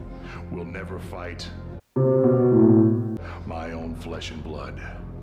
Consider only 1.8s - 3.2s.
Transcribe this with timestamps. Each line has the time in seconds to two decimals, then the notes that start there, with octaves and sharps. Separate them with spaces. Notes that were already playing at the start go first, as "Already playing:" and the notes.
1.96 C3
2.24 B2
2.52 A2